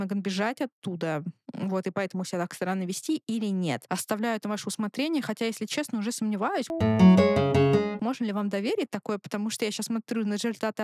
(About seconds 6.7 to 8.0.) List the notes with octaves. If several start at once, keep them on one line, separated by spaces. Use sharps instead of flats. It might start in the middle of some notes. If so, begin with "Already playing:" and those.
Already playing: E4
A2
F#3
G#3 C#5
C#3
C#3
G#3